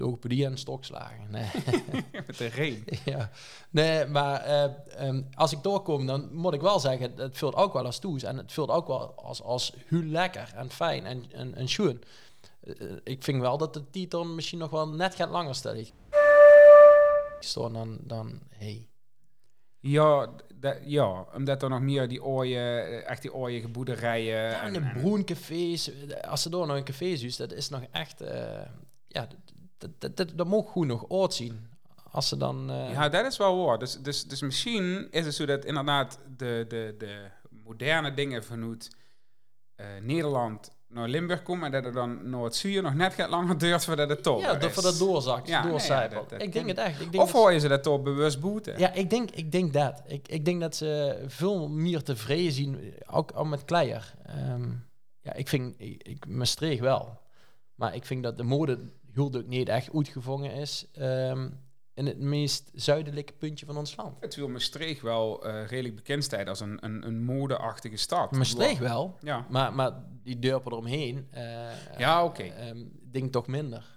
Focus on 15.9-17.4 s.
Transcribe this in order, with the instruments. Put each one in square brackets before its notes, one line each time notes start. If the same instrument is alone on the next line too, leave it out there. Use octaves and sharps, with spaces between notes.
[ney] D5